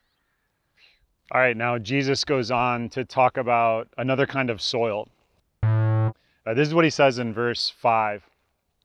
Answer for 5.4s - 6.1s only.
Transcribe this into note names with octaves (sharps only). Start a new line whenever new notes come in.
A2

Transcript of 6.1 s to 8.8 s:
Uh, this is what he says in verse 5.